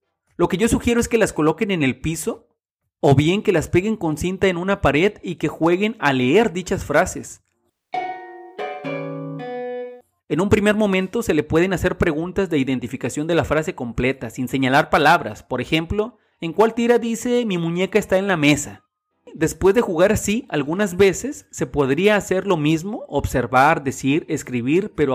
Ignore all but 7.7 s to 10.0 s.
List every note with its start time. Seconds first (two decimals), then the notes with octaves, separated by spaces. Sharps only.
7.94 F4 F#4 A#4 F#5
8.59 G#4 C5 D5 F#5
8.84 D#3 C#4 G4 B4 C#5 D5
9.39 B3